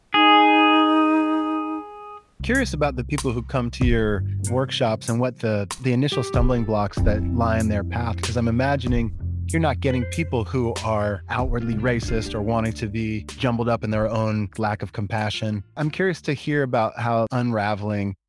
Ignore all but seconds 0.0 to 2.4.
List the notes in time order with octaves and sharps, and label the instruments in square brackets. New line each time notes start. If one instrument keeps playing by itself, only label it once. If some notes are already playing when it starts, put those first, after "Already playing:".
[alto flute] D#4 [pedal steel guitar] G#4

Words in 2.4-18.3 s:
curious about the people who come to your workshops and what the the initial stumbling blocks that lie in their path because I'm imagining you're not getting people who are outwardly racist or wanting to be jumbled up in their own lack of compassion. I'm curious to hear about how unraveling